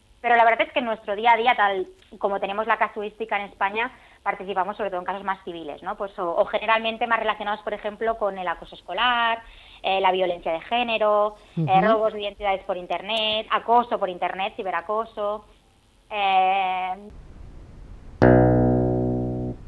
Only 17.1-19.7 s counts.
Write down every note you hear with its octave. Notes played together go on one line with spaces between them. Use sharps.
B1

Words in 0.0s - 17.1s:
Pero la verdad es que en nuestro día a día, tal como tenemos la casuística en España, participamos sobre todo en casos más civiles, ¿no? Pues o, generalmente más relacionados, por ejemplo, con el acoso escolar, la violencia de género, robos de identidades por internet, acoso por internet, ciberacoso eh,